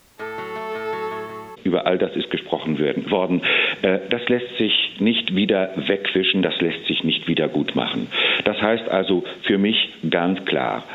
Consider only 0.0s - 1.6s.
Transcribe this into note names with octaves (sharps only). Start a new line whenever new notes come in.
A2 A4
F#3
A3
A2
F#3
A2
F#3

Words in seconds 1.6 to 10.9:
über all das ist gesprochen worden. Äh, das lässt sich nicht wieder wegwischen, das lässt sich nicht wieder gut machen. Das heißt also für mich ganz klar,